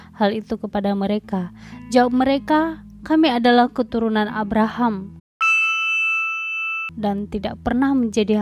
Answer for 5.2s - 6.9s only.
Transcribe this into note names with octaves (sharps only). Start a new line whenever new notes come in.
E6 E7